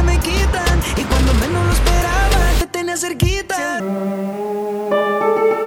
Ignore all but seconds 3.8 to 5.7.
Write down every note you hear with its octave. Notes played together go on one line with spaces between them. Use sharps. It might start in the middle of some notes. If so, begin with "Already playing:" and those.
Already playing: G3 E5
G#3
D5
A4
A4
A4